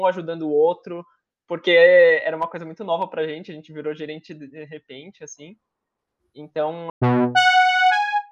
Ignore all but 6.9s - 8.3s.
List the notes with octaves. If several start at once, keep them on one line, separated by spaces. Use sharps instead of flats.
B2
F#5
G#5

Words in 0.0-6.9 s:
ajudando o outro, porque era uma coisa muito nova pra gente, a gente virou gerente de repente, assim. Então